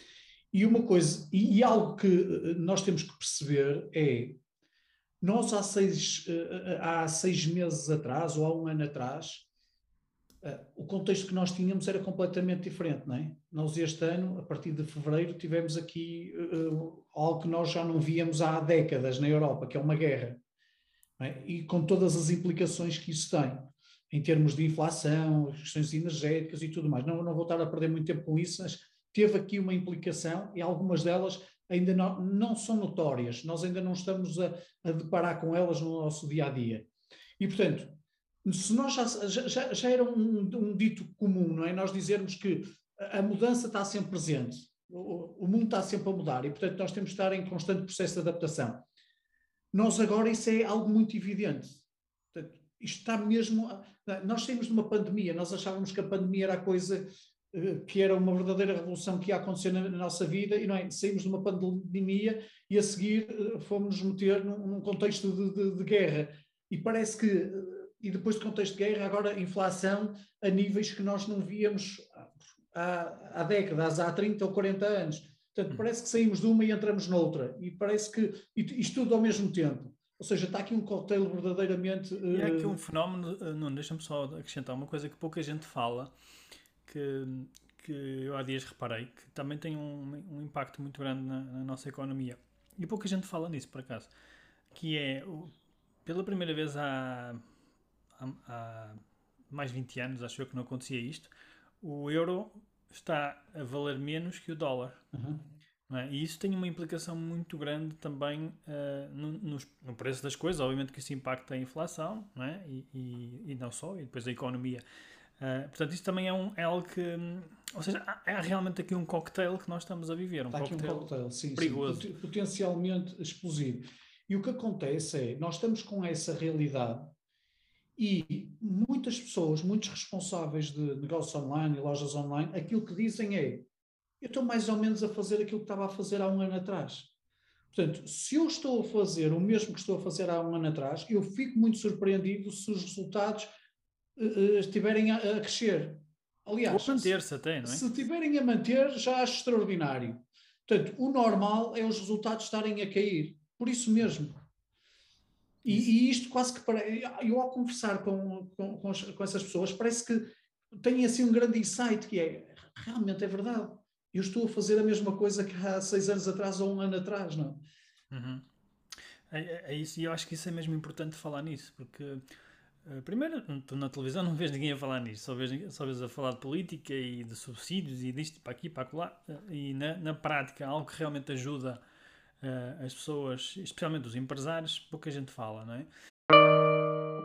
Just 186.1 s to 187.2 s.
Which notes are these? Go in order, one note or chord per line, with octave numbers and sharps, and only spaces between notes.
D#3 D5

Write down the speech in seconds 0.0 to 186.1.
E uma coisa, e, e algo que eh, nós temos que perceber é, nós há seis, eh, há seis meses atrás, ou há um ano atrás, o contexto que nós tínhamos era completamente diferente, não é? Nós este ano, a partir de fevereiro, tivemos aqui uh, algo que nós já não víamos há décadas na Europa, que é uma guerra, é? e com todas as implicações que isso tem, em termos de inflação, questões energéticas e tudo mais. Não, não vou estar a perder muito tempo com isso, mas teve aqui uma implicação e algumas delas ainda não, não são notórias, nós ainda não estamos a, a deparar com elas no nosso dia a dia. E, portanto, se nós já, já, já era um, um, dito comum, não é? Nós dizermos que a mudança está sempre presente, o, o, mundo está sempre a mudar e, portanto, nós temos de estar em constante processo de adaptação. Nós agora isso é algo muito evidente. Portanto, isto está mesmo. Nós saímos de uma pandemia, nós achávamos que a pandemia era a coisa que era uma verdadeira revolução que ia acontecer na, nossa vida e não é? Saímos de uma pandemia e a seguir fomos nos meter num, num contexto de, de, de guerra. E parece que e depois de contexto de guerra, agora inflação a níveis que nós não víamos há, há décadas, há 30 ou 40 anos. Portanto, parece que saímos de uma e entramos noutra. E parece que isto tudo ao mesmo tempo. Ou seja, está aqui um cocktail verdadeiramente. E há aqui um fenómeno, não, deixa-me só acrescentar uma coisa que pouca gente fala, que, que eu há dias reparei, que também tem um, um impacto muito grande na, na nossa economia. E pouca gente fala nisso, por acaso. Que é, pela primeira vez há há mais de 20 anos, acho eu que não acontecia isto, o euro está a valer menos que o dólar. Uhum. É? E isso tem uma implicação muito grande também uh, no, no, no, preço das coisas. Obviamente que isso impacta a inflação não é? e, e, e não só, e depois a economia. Uh, portanto, isso também é, um, é algo que. Ou seja, há, há realmente aqui um cocktail que nós estamos a viver. Um Está cocktail um cocktail, sim, perigoso. sim, potencialmente explosivo. E o que acontece é, nós estamos com essa realidade e muitas pessoas, muitos responsáveis de negócios online e lojas online, aquilo que dizem é: eu estou mais ou menos a fazer aquilo que estava a fazer há um ano atrás. Portanto, se eu estou a fazer o mesmo que estou a fazer há um ano atrás, eu fico muito surpreendido se os resultados uh, estiverem a, a, crescer. Aliás, Ou manter-se até, não é? Se estiverem a manter, já acho extraordinário. Portanto, o normal é os resultados estarem a cair. Por isso mesmo. E, e, isto quase que parece. Eu, ao conversar com, com, com, com, essas pessoas, parece que tem assim um grande insight que é realmente é verdade. Eu estou a fazer a mesma coisa que há seis anos atrás ou um ano atrás, não? Uhum. É, é, isso, e eu acho que isso é mesmo importante falar nisso, porque uh, primeiro, tu na televisão não vês ninguém a falar nisso, só vês, só vês a falar de política e de subsídios e disto para aqui, para lá, e na, na prática, algo que realmente ajuda Uh, as pessoas, especialmente os empresários, pouca gente fala, não é?